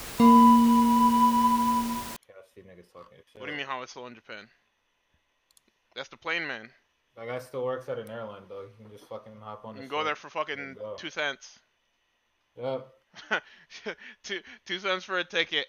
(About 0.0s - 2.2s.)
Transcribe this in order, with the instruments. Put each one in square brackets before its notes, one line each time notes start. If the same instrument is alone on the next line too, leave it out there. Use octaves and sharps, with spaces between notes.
[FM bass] A#3 [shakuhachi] B5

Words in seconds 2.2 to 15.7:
Can't see niggas talking shit. What do you mean how it's slow in Japan? That's the plane man. That guy still works at an airline, though. You can just fucking hop on. You can go there for fucking There you go. two cents. Yep. two two cents for a ticket,